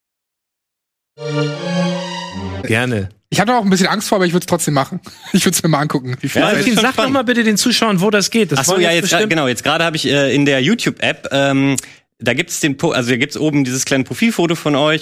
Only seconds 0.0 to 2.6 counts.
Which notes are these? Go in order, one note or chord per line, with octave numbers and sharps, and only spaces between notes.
D3 A#4 D5 F6
F3 C#5 G#5 G6
A#5 B5
F#2 G3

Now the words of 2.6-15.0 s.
Äh, Gerne. ich hatte auch ein bisschen Angst vor, aber ich würde es trotzdem machen. Ich würde es mir mal angucken. Wie viel Ja, schon sag doch mal bitte den Zuschauern, wo das geht. Das Ach so, ja, jetzt bestimmt- genau. Jetzt gerade habe ich äh, in der YouTube-App, ähm, da gibt's den, Po- also da gibt's oben dieses kleine Profilfoto von euch.